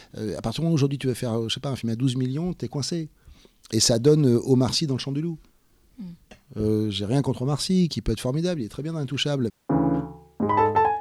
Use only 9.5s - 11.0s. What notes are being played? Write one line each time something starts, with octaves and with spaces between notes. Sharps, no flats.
D2 C#3 E3
G#2 G#3
B5
A4 A5
A4 A5
G#5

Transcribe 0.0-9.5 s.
À partir du moment où aujourd'hui tu veux faire, je sais pas, un film à 12 millions, t'es coincé. Et ça donne Omar Sy dans le champ du loup. Euh, J'ai rien contre Omar Sy, qui peut être formidable, il est très bien Intouchable,